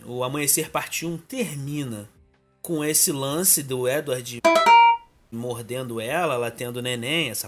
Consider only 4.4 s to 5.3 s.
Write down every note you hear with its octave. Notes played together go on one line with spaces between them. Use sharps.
E4
E5
A#4